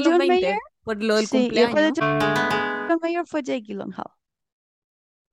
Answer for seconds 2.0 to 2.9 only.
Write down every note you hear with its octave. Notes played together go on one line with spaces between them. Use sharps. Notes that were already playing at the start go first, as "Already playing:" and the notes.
Already playing: D3 A3
G#3
B3
G#3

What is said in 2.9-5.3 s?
John Mayer fue Jake Gyllenhaal.